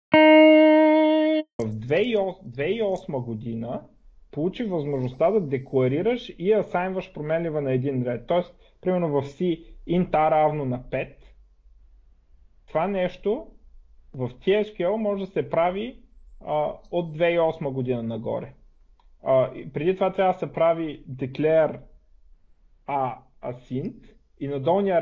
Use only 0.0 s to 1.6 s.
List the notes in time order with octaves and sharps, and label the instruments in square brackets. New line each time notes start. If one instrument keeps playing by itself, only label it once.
[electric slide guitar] D#4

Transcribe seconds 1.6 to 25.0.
2008 година получи възможността да декларираш и асайнваш променлива на един ред. Тоест, примерно в C a равно на 5. Това нещо в TSQL може да се прави а, от 2008 година нагоре. А, преди това трябва да се прави declare a asint и на долния